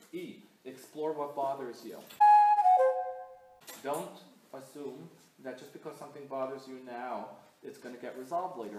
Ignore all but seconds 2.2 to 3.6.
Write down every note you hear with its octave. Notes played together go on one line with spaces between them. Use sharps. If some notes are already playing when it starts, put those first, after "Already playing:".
Already playing: G#5
G#5
F#5
C5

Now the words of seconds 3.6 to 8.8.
Don't assume that just because something bothers you now, it's going to get resolved later.